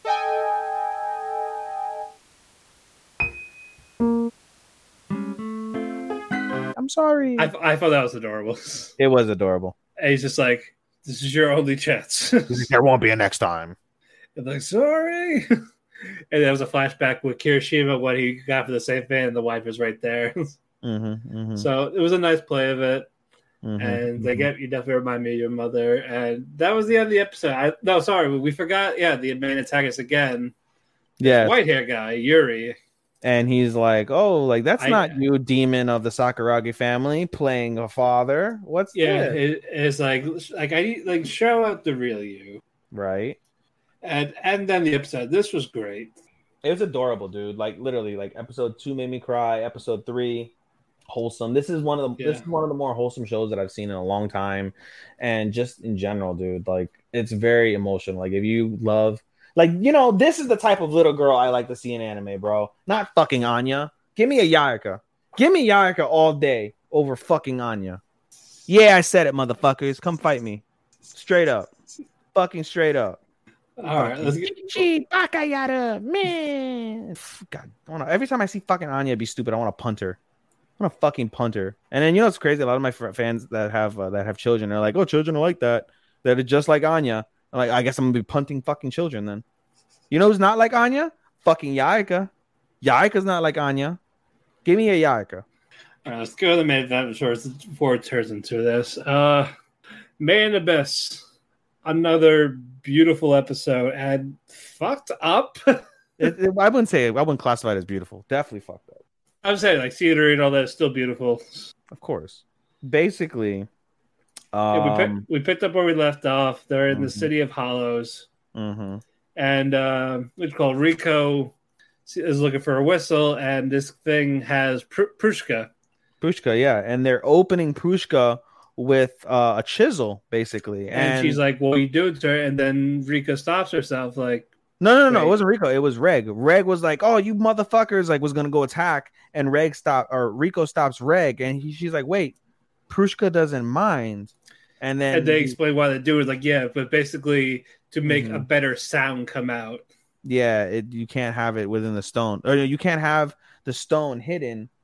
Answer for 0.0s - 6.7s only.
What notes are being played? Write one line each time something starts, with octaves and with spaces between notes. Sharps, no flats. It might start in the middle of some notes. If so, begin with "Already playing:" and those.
A4 D#5 G5 G#5
D#7
A#3
G3 G#3 C#4
A3
A3 C4 F4
G#4
G#3 C4 D#4 F#5 F#6 B6
C3 C5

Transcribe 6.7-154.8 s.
I'm sorry. I, I thought that was adorable. it was adorable. And he's just like, "This is your only chance." there won't be a next time. I'm like, "Sorry." and there was a flashback with Kirishima when he got for the same thing, and the wife is right there. Mm-hmm, mm-hmm, so it was a nice play of it. Mhm, and they mhm. get you definitely remind me of your mother. And that was the end of the episode. I, no, sorry, we forgot. Yeah, the main antagonist again, yeah, white hair guy Yuri. and he's like, "Oh, like that's I- not you, demon of the Sakuragi family, playing a father. What's Yeah, it, it's like like I need like show out the real you. right?" And and then the episode. This was great. It was adorable, dude. Like literally, like episode two made me cry. Episode three, wholesome. This is one of the this is one of the more wholesome shows that I've seen in a long time, and just in general, dude, like it's very emotional. Like if you love, like you know, this is the type of little girl I like to see in anime, bro. Not fucking Anya. Give me a Yarika. Give me Yarika all day over fucking Anya. Yeah, I said it, motherfuckers. Come fight me, straight up, fucking straight up. All right, let's get. Man. God, I wanna, every time I see fucking Anya be stupid, I want to punt her. I want to fucking punter. And then you know what's crazy? A lot of my fans that have uh, that have children, they're like, "Oh, children are like that. That are just like Anya." I'm like, I guess I'm gonna be punting fucking children then. You know who's not like Anya? Fucking Yaika. Yaika's not like Anya. Give me a Yaika. All right, let's go to the main event before it's- before it turns into this. Uh, Man Abyss, another beautiful episode and fucked up. It, it- I wouldn't say I wouldn't classify it as beautiful. Definitely fucked up. I'm saying like scenery and all that is still beautiful. Of course. Basically, Yeah, we, um, pick, we picked up where we left off. They're in the Mhm. city of Hollows, mhm. and uh, it's called Riko is looking for a whistle, and this thing has Pr- Prushka. Pushka, yeah, and they're opening Pushka with uh, a chisel, basically, And, she's like, "What are you doing to her?" And then Riko stops herself, like, "No, no, no, no, Right. it wasn't Riko, it was Reg." Reg was like, "Oh, you motherfuckers!" Like, was gonna go attack, and Reg stop or Riko stops Reg, and he, she's like, "Wait, Prushka doesn't mind," and then and they he- explain why they do it. Like, yeah, but basically to make Mhm. a better sound come out. yeah, it, you can't have it within the stone, or you can't have the stone hidden